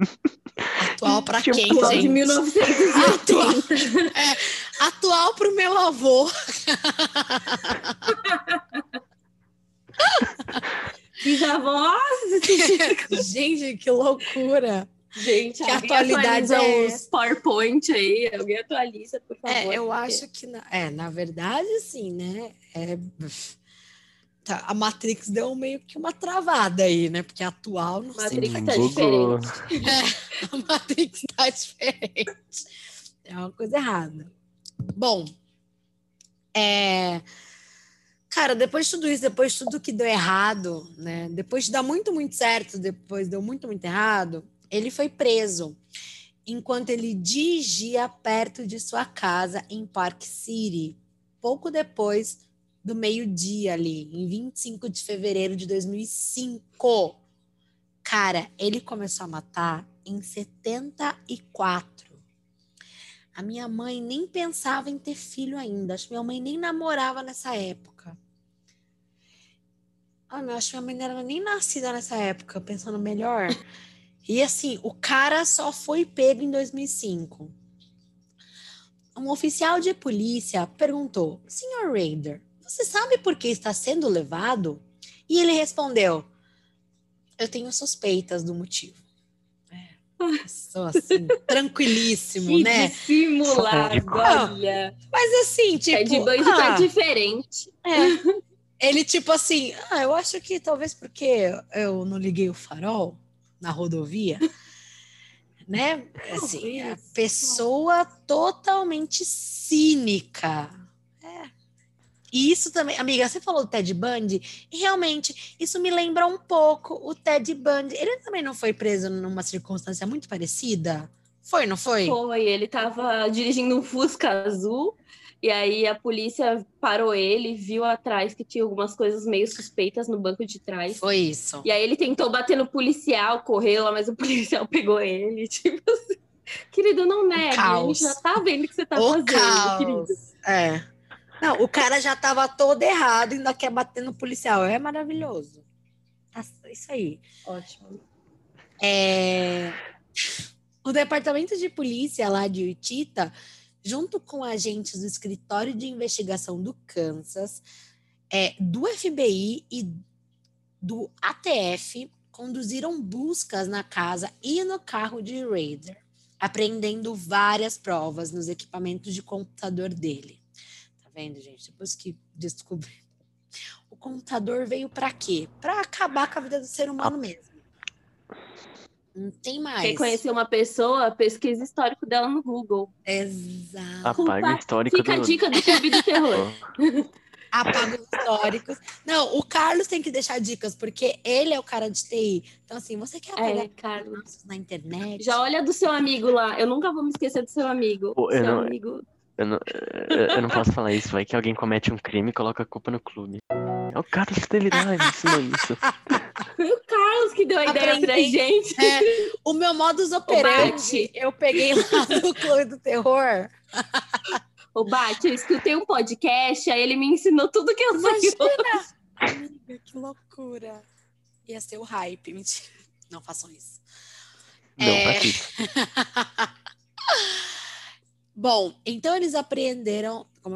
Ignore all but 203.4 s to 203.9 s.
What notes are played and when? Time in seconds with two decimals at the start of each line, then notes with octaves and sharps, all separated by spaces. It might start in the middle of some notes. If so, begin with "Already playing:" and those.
203.50 B2 F#3 E5
203.67 F#5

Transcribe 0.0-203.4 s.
Atual pra Tipo, quem, Atual de gente? 1980. Atual pro meu avô. Bisavós. Gente, que loucura. Gente, Que atualidade é os PowerPoint aí. Alguém atualiza, por favor. É, eu porque- acho que na, é, na verdade, sim, né? É, tá, a Matrix deu meio que uma travada aí, né? Porque a atual não sei. Matrix Sim, tá bugou. diferente. A Matrix tá diferente. É uma coisa errada. Bom, é, cara, depois de tudo isso, depois de tudo que deu errado, né? Depois de dar muito, muito certo, depois deu muito, muito errado, ele foi preso enquanto ele dirigia perto de sua casa em Park City, pouco depois do meio-dia ali, em 25 de fevereiro de 2005. Cara, ele começou a matar em 74. A minha mãe nem pensava em ter filho ainda. Acho que minha mãe nem namorava nessa época. Ah, meu, acho que minha mãe não era nem nascida nessa época, pensando melhor. E assim, o cara só foi pego em 2005. Um oficial de polícia perguntou: Senhor Raider, você sabe por que está sendo levado? E ele respondeu: Eu tenho suspeitas do motivo. É, sou assim, tranquilíssimo, Que né? dissimulado, olha. Mas assim, tipo. Ted Bundy ah, tá diferente. é. Ele, tipo assim, ah, eu acho que talvez porque eu não liguei o farol na rodovia, né? Assim, a pessoa totalmente cínica. E isso também, amiga, você falou do Ted Bundy, e realmente isso me lembra um pouco o Ted Bundy. Ele também não foi preso numa circunstância muito parecida? Foi, não foi? Foi, ele tava dirigindo um Fusca azul. E aí a polícia parou ele, viu atrás que tinha algumas coisas meio suspeitas no banco de trás. Foi isso. E aí ele tentou bater no policial, correu lá, mas o policial pegou ele. Tipo assim, querido, não negue. A gente já tá vendo o que você tá o fazendo, querido. caos. É. Não, o cara já tava todo errado, ainda quer bater no policial. É maravilhoso. Tá- Isso aí. Ótimo. É, O departamento de polícia lá de Wichita, junto com agentes do escritório de investigação do Kansas, é, do FBI e do ATF, conduziram buscas na casa e no carro de Raider, apreendendo várias provas nos equipamentos de computador dele. Tá vendo, gente? Depois que descobri. O computador veio para quê? Para acabar com a vida do ser humano mesmo. Não tem mais. Quer conhecer uma pessoa? Pesquisa o histórico dela no Google. Exato. Apaga o histórico Fica a do... dica do Clube do Terror. Apaga os históricos. Não, o Carlos tem que deixar dicas, porque ele é o cara de TI. Então, assim, você quer apagar É, Carlos. na internet? Já olha do seu amigo lá. Eu nunca vou me esquecer do seu amigo. Pô, eu seu não- amigo. Eu não, eu, eu não posso falar isso, vai que alguém comete um crime e coloca a culpa no clube.